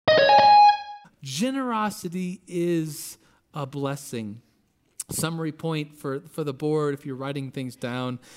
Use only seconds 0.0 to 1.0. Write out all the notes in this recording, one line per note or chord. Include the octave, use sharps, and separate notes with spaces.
D#5
C#5
G#5
G#5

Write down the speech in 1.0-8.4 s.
Generosity is a blessing. Summary point for, for the board if you're writing things down